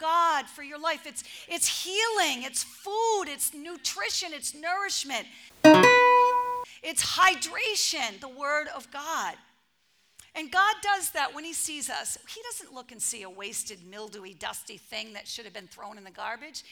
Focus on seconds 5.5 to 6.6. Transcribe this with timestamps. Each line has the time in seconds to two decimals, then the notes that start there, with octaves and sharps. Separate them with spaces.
5.64 D#4
5.74 F#3
5.83 B4